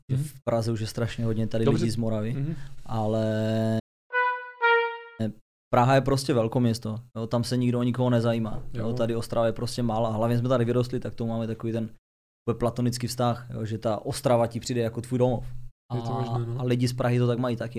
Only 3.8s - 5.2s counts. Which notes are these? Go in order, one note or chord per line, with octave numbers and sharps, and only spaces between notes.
B4
A#4